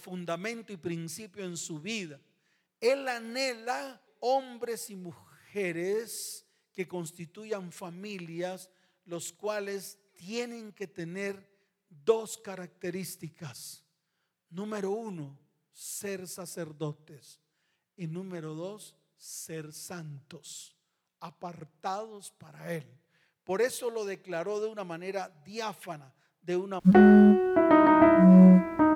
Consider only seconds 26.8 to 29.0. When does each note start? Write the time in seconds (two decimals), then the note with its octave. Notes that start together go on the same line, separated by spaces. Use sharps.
26.85 F#3
26.94 G#3 F#4
27.56 E4
27.71 D#4
27.87 D#4
28.02 E4
28.17 F#3
28.79 D#4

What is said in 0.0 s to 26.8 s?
fundamento y principio en su vida. Él anhela hombres y mujeres que constituyan familias, los cuales tienen que tener dos características. Número uno, ser sacerdotes. Y número dos, ser santos. apartados para Él. Por eso lo declaró de una manera diáfana, de una